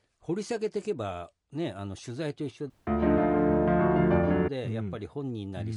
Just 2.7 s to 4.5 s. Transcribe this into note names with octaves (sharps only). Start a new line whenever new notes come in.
D2 F4
D3 F3 D#4
D2 F4
D3 F3
D2
D3 F3
D2 F#4
D3 F3 F5
F2 D5
D3 F#3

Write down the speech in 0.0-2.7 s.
掘り下げていけばねあの取材と一緒うん。